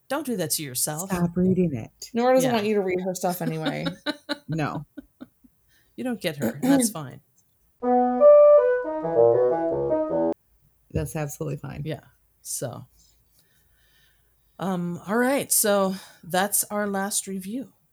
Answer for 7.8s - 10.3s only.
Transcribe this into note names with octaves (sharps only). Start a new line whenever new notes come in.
B3
D5
B4
D#4
E3
A#2
B2
E3
C#2
D#4
E2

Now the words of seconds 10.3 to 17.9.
that's absolutely fine. Yeah. So um all right. So that's our last review.